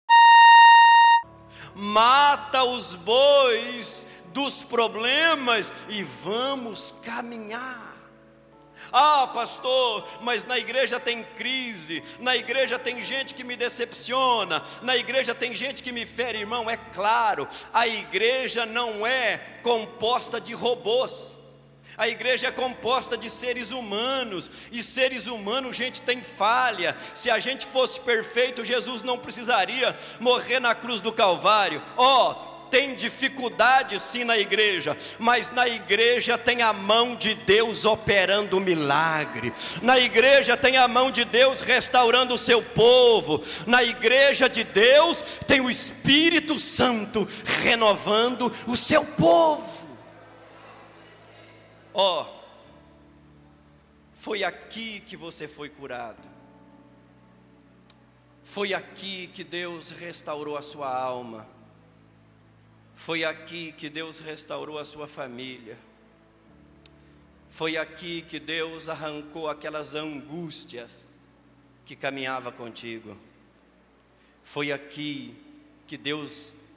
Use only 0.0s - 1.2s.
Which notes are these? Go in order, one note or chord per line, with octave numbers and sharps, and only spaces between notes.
A#5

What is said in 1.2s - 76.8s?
Mata os bois dos problemas e vamos caminhar. Ah, pastor, mas na igreja tem crise, na igreja tem gente que me decepciona, na igreja tem gente que me fere, irmão. É claro, a igreja não é composta de robôs. A igreja é composta de seres humanos, e seres humanos, gente, tem falha. Se a gente fosse perfeito, Jesus não precisaria morrer na cruz do Calvário. Ó, oh, tem dificuldade sim na igreja, mas na igreja tem a mão de Deus operando milagre, na igreja tem a mão de Deus restaurando o seu povo, na igreja de Deus tem o Espírito Santo renovando o seu povo. Ó, oh, foi aqui que você foi curado. Foi aqui que Deus restaurou a sua alma. Foi aqui que Deus restaurou a sua família. Foi aqui que Deus arrancou aquelas angústias que caminhava contigo. Foi aqui que Deus